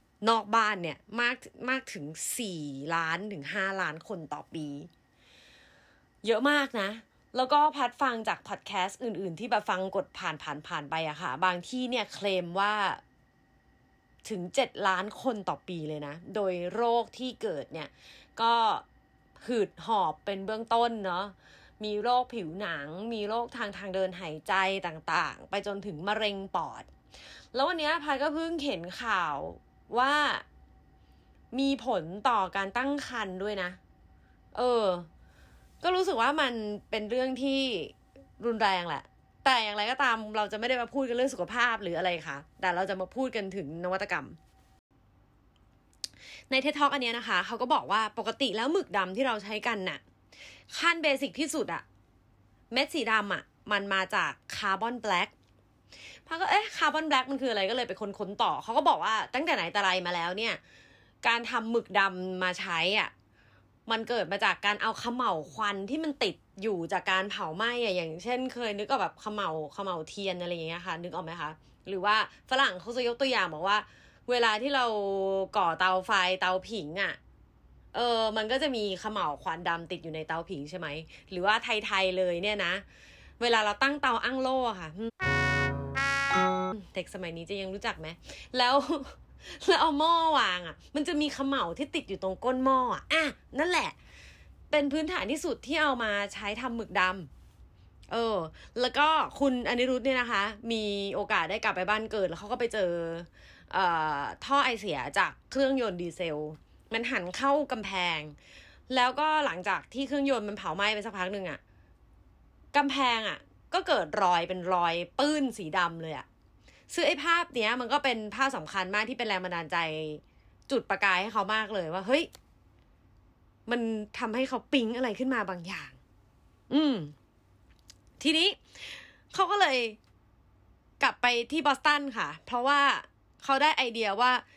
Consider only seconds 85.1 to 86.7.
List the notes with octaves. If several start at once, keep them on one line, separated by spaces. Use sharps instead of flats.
E2 C#3 F#4
C#4
F#3 G#5 E6